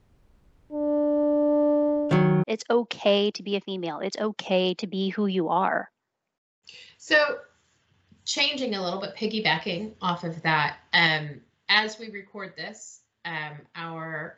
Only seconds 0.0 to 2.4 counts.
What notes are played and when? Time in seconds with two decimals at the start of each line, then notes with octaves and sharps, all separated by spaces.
0.73 D4
2.11 D#3 F#3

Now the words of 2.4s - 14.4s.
It's okay to be a female. It's okay to be who you are. So, changing a little bit, piggybacking off of that, um, as we record this, um, our